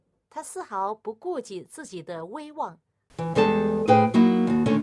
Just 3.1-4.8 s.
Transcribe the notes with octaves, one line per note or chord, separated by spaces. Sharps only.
E3
E2 G3 G#3 A4 A5
A2 G#4 B4 C5 G5
F#3 A#3 D#4 E4 F#4
D#2 F#4
D3 D#3 A3 C#4